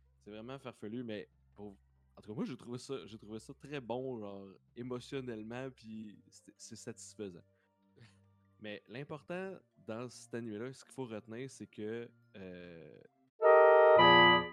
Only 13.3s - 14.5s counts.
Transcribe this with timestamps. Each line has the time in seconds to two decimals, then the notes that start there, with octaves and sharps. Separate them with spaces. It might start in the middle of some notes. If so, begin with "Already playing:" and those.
13.42 G4 A4 A#4 D#5
13.98 E2 A#2 F3 G#4 D5 B5